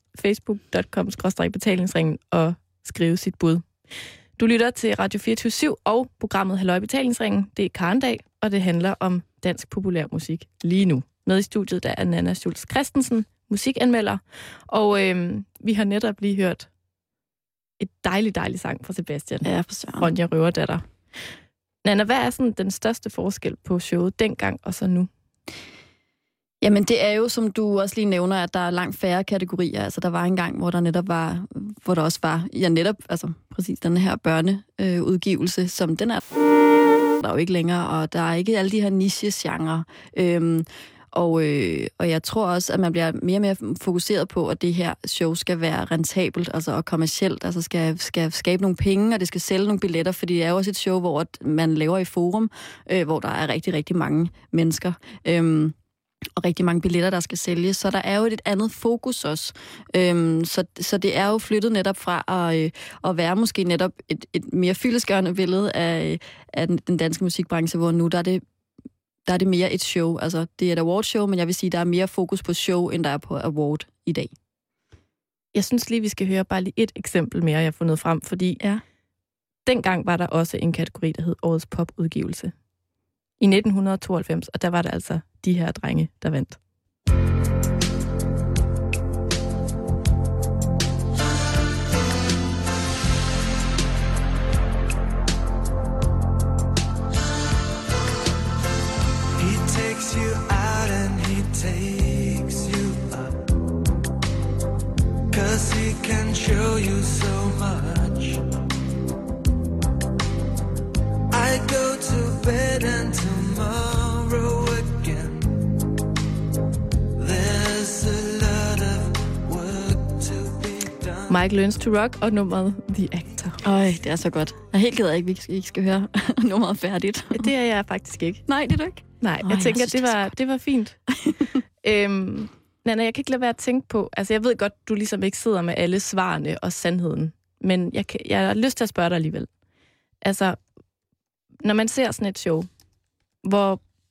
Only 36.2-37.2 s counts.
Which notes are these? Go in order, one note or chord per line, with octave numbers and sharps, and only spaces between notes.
D4 A#4